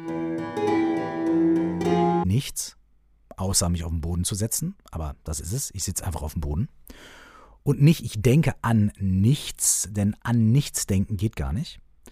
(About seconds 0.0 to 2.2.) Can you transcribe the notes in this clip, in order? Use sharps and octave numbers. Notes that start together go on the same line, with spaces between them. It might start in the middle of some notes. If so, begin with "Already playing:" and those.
Already playing: E3
E2
E3
G#4
E2 E4 G4
E3
F2
F2
G4
F3 F4 G#4